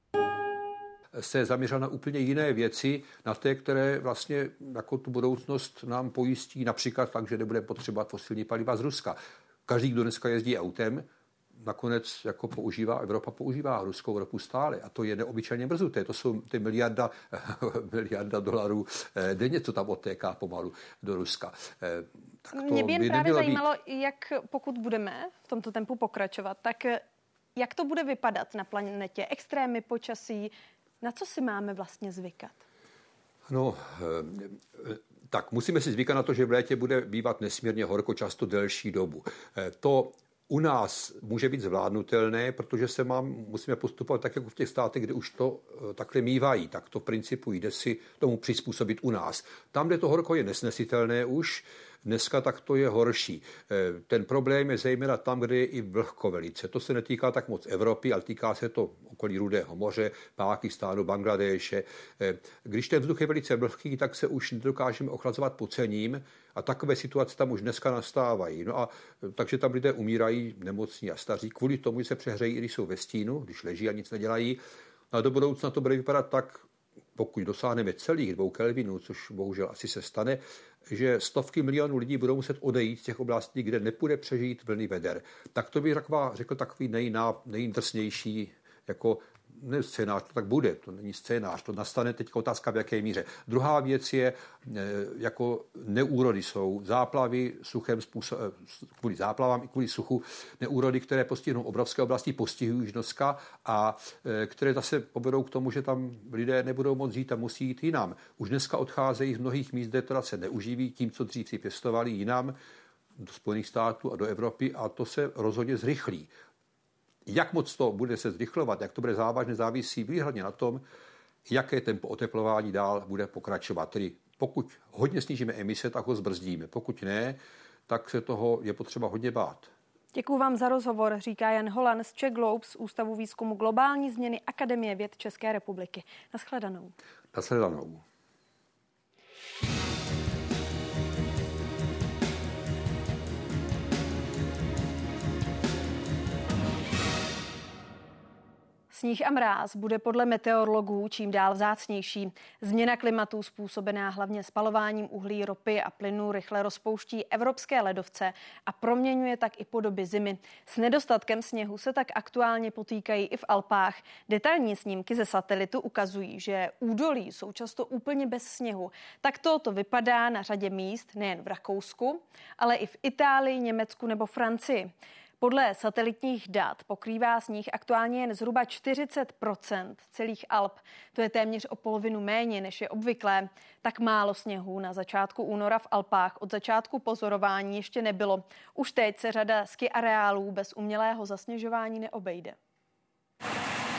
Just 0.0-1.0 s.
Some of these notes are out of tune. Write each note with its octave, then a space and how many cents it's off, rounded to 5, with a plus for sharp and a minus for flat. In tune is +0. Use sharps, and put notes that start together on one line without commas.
G#4 -30